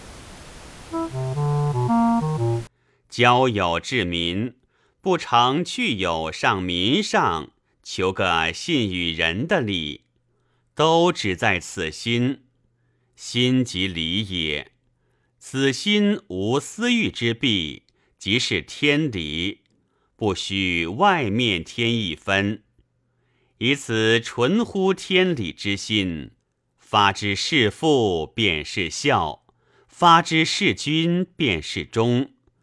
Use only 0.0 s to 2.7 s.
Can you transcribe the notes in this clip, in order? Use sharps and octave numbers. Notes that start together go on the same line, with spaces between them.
E4
C3
D3
B2
A#3
D#3
A#2